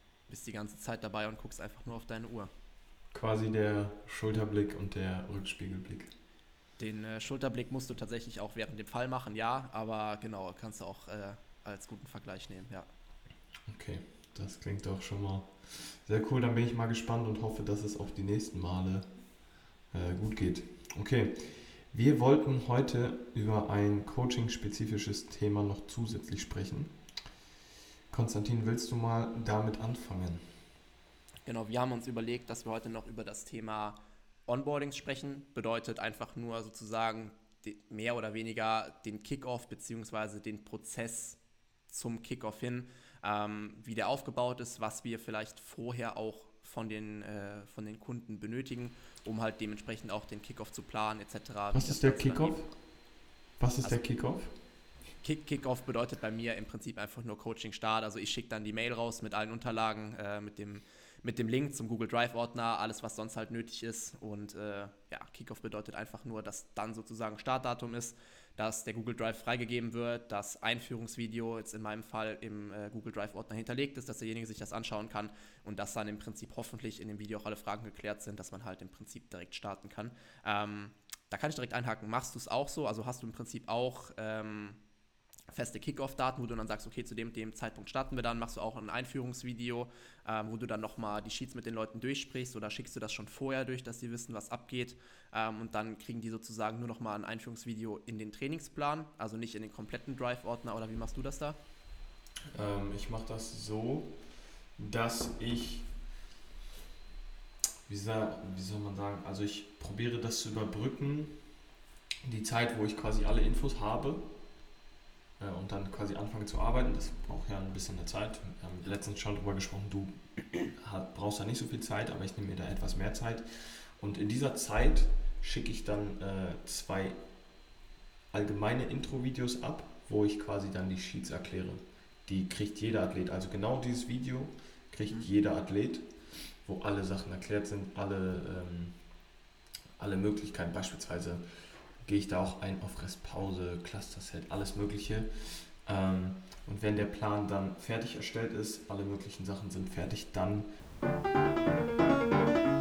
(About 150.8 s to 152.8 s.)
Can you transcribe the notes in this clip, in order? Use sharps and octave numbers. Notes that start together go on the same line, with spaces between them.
F2 D3 D4
G4
D2 D3 G4
E4
E4
E2 D3 D4
A#3
A#3
C#2 C#3 E3 E4
C#4
A#3
D2 D3 G3
A#3
D4
E4
C#3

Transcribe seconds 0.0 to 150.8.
bist die ganze Zeit dabei und guckst einfach nur auf deine Uhr. Quasi der Schulterblick und der Rückspiegelblick. Den äh, Schulterblick musst du tatsächlich auch während dem Fall machen, ja, aber genau, kannst du auch äh, als guten Vergleich nehmen, ja. Okay, das klingt doch schon mal sehr cool. Dann bin ich mal gespannt und hoffe, dass es auch die nächsten Male äh, gut geht. Okay, wir wollten heute über ein coaching-spezifisches Thema noch zusätzlich sprechen. Konstantin, willst du mal damit anfangen? Genau, wir haben uns überlegt, dass wir heute noch über das Thema Onboardings sprechen. Bedeutet einfach nur sozusagen mehr oder weniger den Kickoff bzw. den Prozess zum Kickoff hin, ähm, wie der aufgebaut ist, was wir vielleicht vorher auch von den, äh, von den Kunden benötigen, um halt dementsprechend auch den Kickoff zu planen etc. Was ist der Kickoff? Was ist also, der Kickoff? Kick, Kickoff bedeutet bei mir im Prinzip einfach nur Coaching-Start. Also ich schicke dann die Mail raus mit allen Unterlagen, äh, mit, dem, mit dem Link zum Google Drive-Ordner, alles, was sonst halt nötig ist. Und äh, ja, Kickoff bedeutet einfach nur, dass dann sozusagen Startdatum ist, dass der Google Drive freigegeben wird, das Einführungsvideo jetzt in meinem Fall im äh, Google Drive-Ordner hinterlegt ist, dass derjenige sich das anschauen kann und dass dann im Prinzip hoffentlich in dem Video auch alle Fragen geklärt sind, dass man halt im Prinzip direkt starten kann. Ähm, da kann ich direkt einhaken. Machst du es auch so? Also hast du im Prinzip auch ähm, feste Kickoff-Daten, wo du dann sagst, okay, zu dem, dem Zeitpunkt starten wir dann, machst du auch ein Einführungsvideo, ähm, wo du dann nochmal die Sheets mit den Leuten durchsprichst oder schickst du das schon vorher durch, dass sie wissen, was abgeht ähm, und dann kriegen die sozusagen nur nochmal ein Einführungsvideo in den Trainingsplan, also nicht in den kompletten Drive-Ordner oder wie machst du das da? Ähm, ich mache das so, dass ich, wie soll, wie soll man sagen, also ich probiere das zu überbrücken, die Zeit, wo ich quasi alle Infos habe äh, und dann quasi anfange zu arbeiten. Das braucht ja ein bisschen eine Zeit. Wir haben letztens schon darüber gesprochen, du brauchst ja nicht so viel Zeit, aber ich nehme mir da etwas mehr Zeit. Und in dieser Zeit schicke ich dann äh, zwei allgemeine Intro-Videos ab, wo ich quasi dann die Sheets erkläre. Die kriegt jeder Athlet. Also genau dieses Video kriegt mhm. jeder Athlet, wo alle Sachen erklärt sind, alle, ähm, alle Möglichkeiten, beispielsweise gehe ich da auch ein auf Restpause, Cluster-Set, alles Mögliche. Ähm, und wenn der Plan dann fertig erstellt ist, alle möglichen Sachen sind fertig, dann